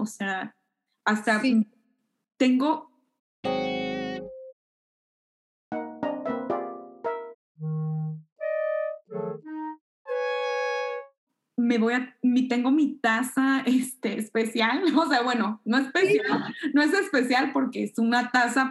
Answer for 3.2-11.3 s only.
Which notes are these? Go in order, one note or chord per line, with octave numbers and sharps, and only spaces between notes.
G#1 F#3 F#4 G#4 C5 G5
A#3 D#4 F#5
C4 D4 D#5 A#5
A#3 C4 B4 E5
F4 G4 G#4 D5 E5
A#4 E5
D#3
D5 D#5
D#3 F3 F#3 A3 G#4 A4
D#4
B4 C#5 G#5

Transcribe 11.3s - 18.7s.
me voy a, mi, tengo mi taza este, especial, o sea, bueno, no especial, no es especial porque es una taza,